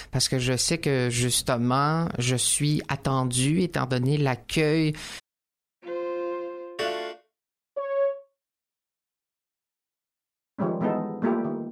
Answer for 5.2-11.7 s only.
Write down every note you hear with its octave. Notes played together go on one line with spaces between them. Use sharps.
F4 C5
A3 D4 F4 F#4 F5
C#5
D#3 F3 G3 G#3 C#4
E3 G#3 B3 D#4 A4
G3 A3 A#3 E4 F4 G4
D#3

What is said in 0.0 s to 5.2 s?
parce que je sais que justement, je suis attendu étant donné l'accueil